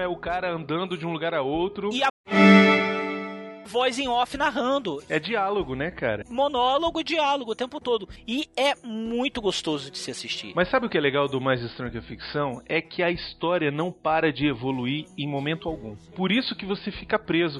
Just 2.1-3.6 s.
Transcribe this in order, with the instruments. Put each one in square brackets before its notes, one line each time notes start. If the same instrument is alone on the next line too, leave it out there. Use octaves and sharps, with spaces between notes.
[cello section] G3 D4 A4 E5